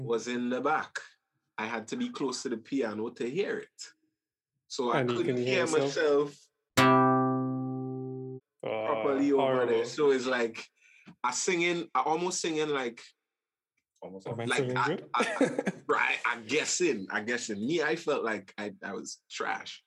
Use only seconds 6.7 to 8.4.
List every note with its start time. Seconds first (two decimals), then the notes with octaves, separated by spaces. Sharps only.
6.77 C3 E4 G4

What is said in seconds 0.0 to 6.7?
was in the back. I had to be close to the piano to hear it. So I And you couldn't can hear hear yourself? myself